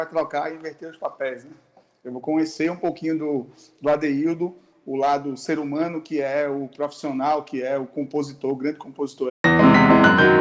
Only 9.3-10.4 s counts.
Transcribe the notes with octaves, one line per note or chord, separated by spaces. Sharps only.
E2 A#6
C3 E3 G#3
E2 B6
C3 E3 G#3
F#2 F#6
D#3 F#3 G6